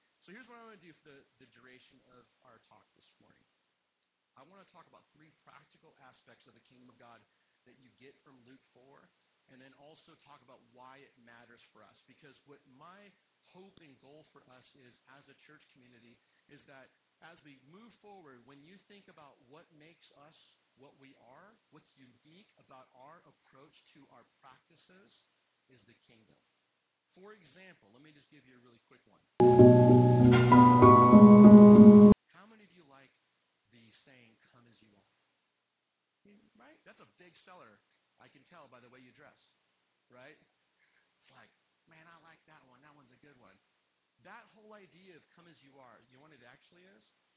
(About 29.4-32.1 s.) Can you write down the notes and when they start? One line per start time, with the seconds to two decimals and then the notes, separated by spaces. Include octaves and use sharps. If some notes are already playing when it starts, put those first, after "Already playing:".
Already playing: B2 F#3 G#5
29.59 B2
29.89 B2
30.20 B3
30.51 B3 B5
30.82 B2 C#6
31.12 G#3
31.44 G#3
31.75 G#3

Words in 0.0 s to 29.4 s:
So here's what I want to do for the, the duration of our talk this morning. I want to talk about three practical aspects of the kingdom of God that you get from Luke 4, and then also talk about why it matters for us. Because what my hope and goal for us is as a church community is that as we move forward, when you think about what makes us what we are, what's unique about our approach to our practices is the kingdom. For example, let me just give you a really quick one.